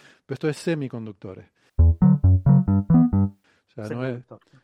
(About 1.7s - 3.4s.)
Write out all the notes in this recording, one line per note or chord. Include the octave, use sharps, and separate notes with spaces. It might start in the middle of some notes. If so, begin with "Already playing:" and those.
E2
D3 F#3
F#2
C#3 F#3
G2
E3 B3
G2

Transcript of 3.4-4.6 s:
O sea, no es,